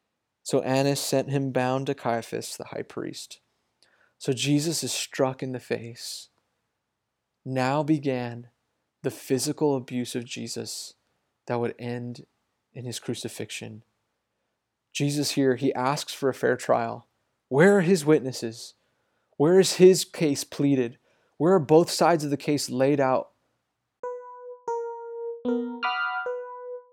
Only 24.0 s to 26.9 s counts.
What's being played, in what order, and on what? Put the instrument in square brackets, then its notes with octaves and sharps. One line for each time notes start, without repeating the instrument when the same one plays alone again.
[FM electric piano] B4
A#4
B3 A#4
F#5 B5 D6 D#6 F6
B4